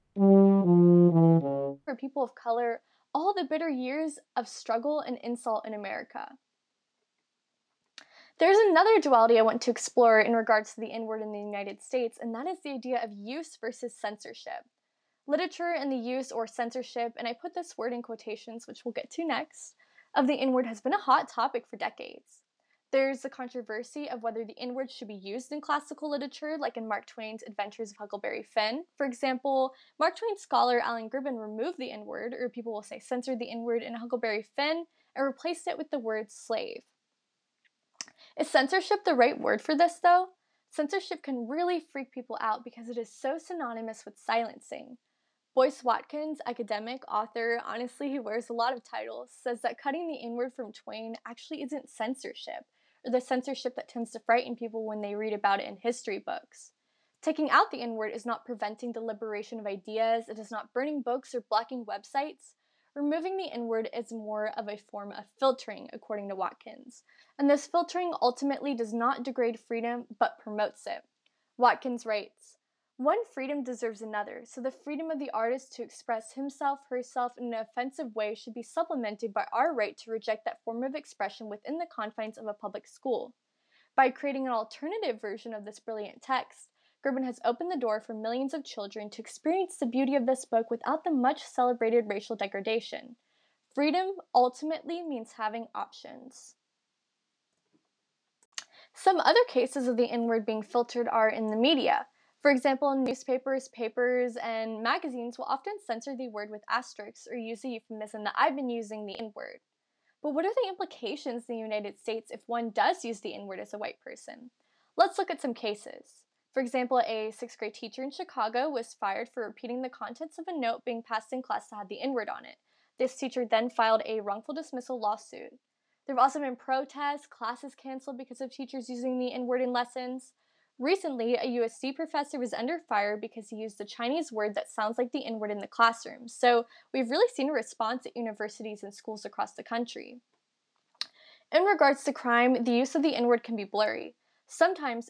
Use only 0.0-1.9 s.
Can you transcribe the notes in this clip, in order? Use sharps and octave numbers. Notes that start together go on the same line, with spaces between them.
G3
F3
E3
C#3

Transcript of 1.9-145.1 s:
are people of color all the bitter years of struggle and insult in America. There's another duality I want to explore in regards to the N word in the United States, and that is the idea of use versus censorship. Literature and the use or censorship, and I put this word in quotations, which we'll get to next, of the N word has been a hot topic for decades. There's the controversy of whether the N word should be used in classical literature, like in Mark Twain's Adventures of Huckleberry Finn. For example, Mark Twain scholar Alan Gribben removed the N word, or people will say censored the N word in Huckleberry Finn, and replaced it with the word slave. Is censorship the right word for this, though? Censorship can really freak people out because it is so synonymous with silencing. Boyce Watkins, academic, author, honestly, he wears a lot of titles, says that cutting the N word from Twain actually isn't censorship, or the censorship that tends to frighten people when they read about it in history books. Taking out the N word is not preventing the liberation of ideas, it is not burning books or blocking websites, Removing the N word is more of a form of filtering, according to Watkins. And this filtering ultimately does not degrade freedom, but promotes it. Watkins writes One freedom deserves another, so the freedom of the artist to express himself, herself in an offensive way should be supplemented by our right to reject that form of expression within the confines of a public school. By creating an alternative version of this brilliant text, Gribben has opened the door for millions of children to experience the beauty of this book without the much celebrated racial degradation. Freedom ultimately means having options. Some other cases of the N word being filtered are in the media. For example, newspapers, papers, and magazines will often censor the word with asterisks or use the euphemism that I've been using the N word. But what are the implications in the United States if one does use the N word as a white person? Let's look at some cases. For example, a sixth grade teacher in Chicago was fired for repeating the contents of a note being passed in class that had the N word on it. This teacher then filed a wrongful dismissal lawsuit. There have also been protests, classes canceled because of teachers using the N word in lessons. Recently, a USC professor was under fire because he used a Chinese word that sounds like the N word in the classroom. So, we've really seen a response at universities and schools across the country. In regards to crime, the use of the N word can be blurry. Sometimes,